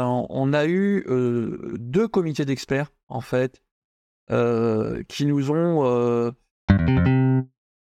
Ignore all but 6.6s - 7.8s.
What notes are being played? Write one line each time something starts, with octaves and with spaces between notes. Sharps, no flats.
G2
E2
C3
F2
C3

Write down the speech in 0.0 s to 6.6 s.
on a eu euh, deux comités d'experts, en fait, euh, qui nous ont